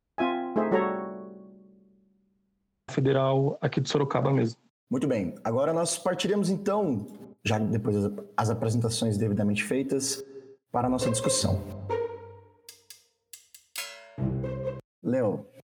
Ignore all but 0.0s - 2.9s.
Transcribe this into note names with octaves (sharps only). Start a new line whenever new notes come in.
C4 F4 E5 G#5
A3 D#4 G#4 C5 E5
G3 F#4 A4 C#5 A#5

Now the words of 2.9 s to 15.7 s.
Federal aqui de Sorocaba mesmo. Muito bem, agora nós partiremos então, já depois das apresentações devidamente feitas, para a nossa discussão. Léo,